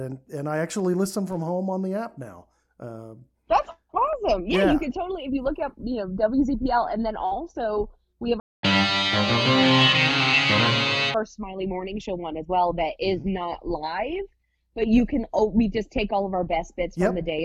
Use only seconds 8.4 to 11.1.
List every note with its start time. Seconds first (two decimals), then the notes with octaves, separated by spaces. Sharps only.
8.65 G2 G3
9.13 G#2
9.29 A#2
9.45 C3
9.63 F3
9.78 D#3
9.95 D#3
10.08 C#3
10.20 C3
10.33 C#3
10.50 G#2
10.59 A#2